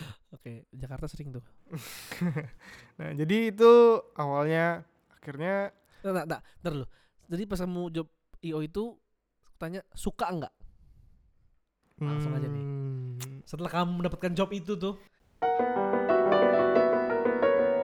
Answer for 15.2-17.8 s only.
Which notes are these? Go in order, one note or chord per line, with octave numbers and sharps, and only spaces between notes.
A#4 F#5
B3
G3
B3
F#4 E5
G3
D5
B3
E5
F#4
B3 E5
B3
A#4
B3
A#4 C#5
B3